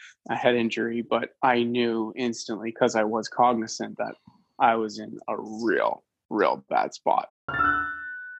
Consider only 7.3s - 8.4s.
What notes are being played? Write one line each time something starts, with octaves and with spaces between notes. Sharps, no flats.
F6
A6
E6
F#6
E6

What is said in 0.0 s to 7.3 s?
a head injury, but I knew instantly because I was cognizant that I was in a real, real bad spot.